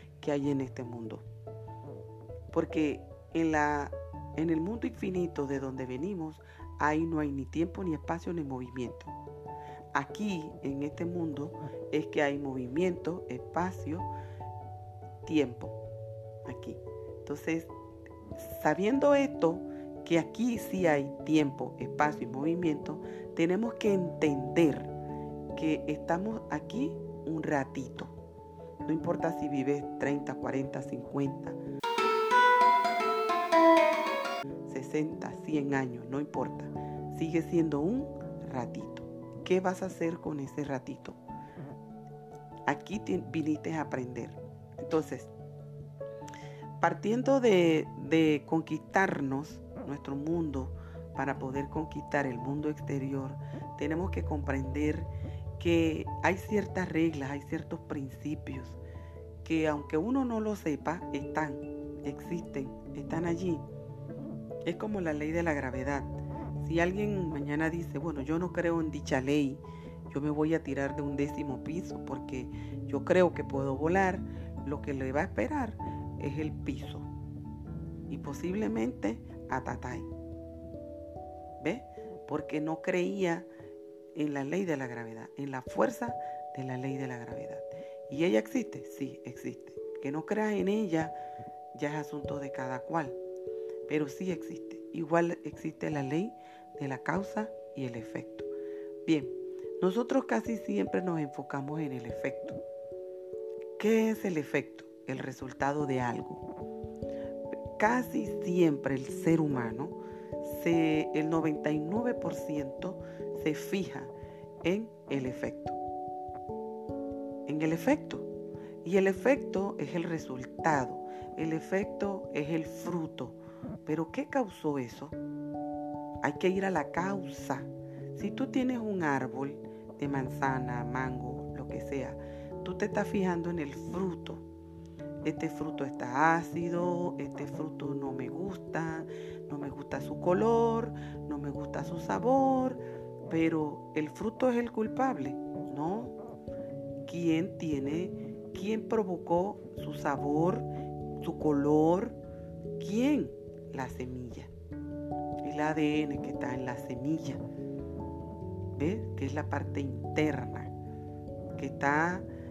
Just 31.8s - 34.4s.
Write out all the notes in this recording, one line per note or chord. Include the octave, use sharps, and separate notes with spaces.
A#4
A4
B4
F5
F5
A4
F4
E4
D#4
C#6
C#5
F5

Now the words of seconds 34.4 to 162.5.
60, 100 años, no importa. Sigue siendo un ratito. ¿Qué vas a hacer con ese ratito? Aquí viniste a aprender. Entonces, partiendo de, de conquistarnos nuestro mundo, para poder conquistar el mundo exterior, tenemos que comprender que hay ciertas reglas, hay ciertos principios que aunque uno no lo sepa, están, existen, están allí. Es como la ley de la gravedad. Si alguien mañana dice, bueno, yo no creo en dicha ley, yo me voy a tirar de un décimo piso porque yo creo que puedo volar, lo que le va a esperar es el piso y posiblemente a Tatay. Porque no creía en la ley de la gravedad, en la fuerza de la ley de la gravedad. ¿Y ella existe? Sí, existe. Que no creas en ella ya es asunto de cada cual, pero sí existe. Igual existe la ley de la causa y el efecto. Bien, nosotros casi siempre nos enfocamos en el efecto. ¿Qué es el efecto? El resultado de algo. Casi siempre el ser humano el 99% se fija en el efecto. En el efecto. Y el efecto es el resultado. El efecto es el fruto. Pero ¿qué causó eso? Hay que ir a la causa. Si tú tienes un árbol de manzana, mango, lo que sea, tú te estás fijando en el fruto este fruto está ácido, este fruto no me gusta, no me gusta su color, no me gusta su sabor, pero el fruto es el culpable, ¿no? ¿Quién tiene, quién provocó su sabor, su color? ¿Quién? La semilla. El ADN que está en la semilla, ¿ves? Que es la parte interna, que está